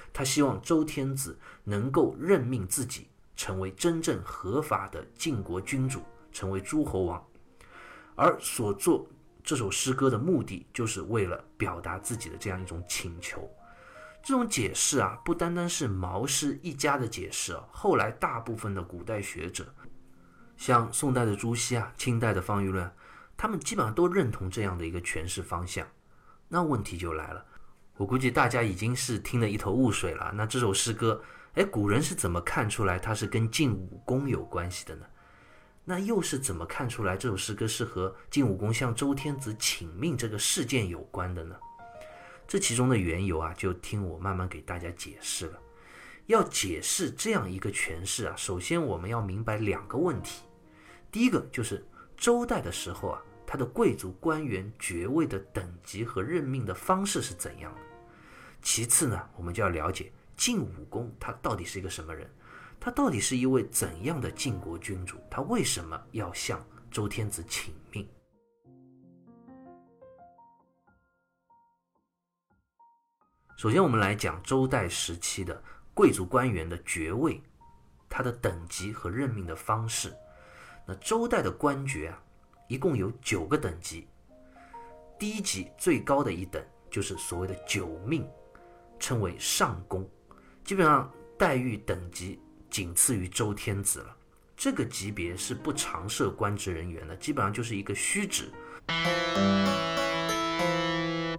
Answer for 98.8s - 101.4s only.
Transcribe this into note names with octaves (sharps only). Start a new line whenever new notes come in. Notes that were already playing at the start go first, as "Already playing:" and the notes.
E3
F3
G2
C#4
C#4
A4
F3